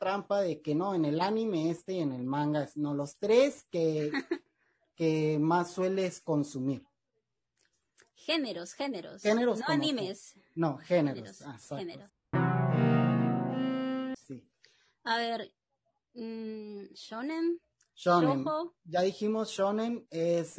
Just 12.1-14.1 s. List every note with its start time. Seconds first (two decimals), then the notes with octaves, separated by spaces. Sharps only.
12.33 C3 E3 F#3
12.70 D#3 A#3
13.51 C4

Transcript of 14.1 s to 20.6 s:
Sí. A ver, mmm, shonen. Shonen. Ya dijimos, shonen es